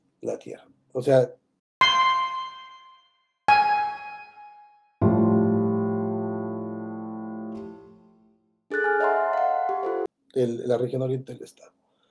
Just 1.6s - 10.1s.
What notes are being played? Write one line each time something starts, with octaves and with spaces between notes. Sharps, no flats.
C6
G#5
A2 F3 G3 F4
D4 G#4 A4 F#6 A6
G#5 F6
C#5 D#5 E5 F#5 A#5 C6
F5 F#5
G4
F4 A4 C5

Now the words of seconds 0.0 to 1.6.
la tierra. O sea,